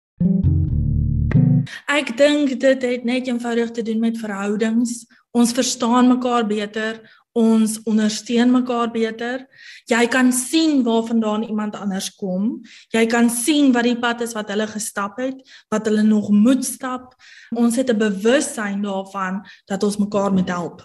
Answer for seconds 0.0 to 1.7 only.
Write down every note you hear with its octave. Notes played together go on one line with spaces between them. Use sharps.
F3 G3
F2 C3 D#3
D#1 D2
B2 D3 F3 B3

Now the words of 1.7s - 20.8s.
Ek dink dit het net eenvoudig te doen met verhoudings. Ons verstaan mekaar beter ons ondersteun mekaar beter. Jy kan sien waarvandaan iemand anders kom. Jy kan sien wat die pad is wat hulle gestap het, wat hulle nog moet stap. Ons het 'n bewustheid daarvan dat ons mekaar moet help.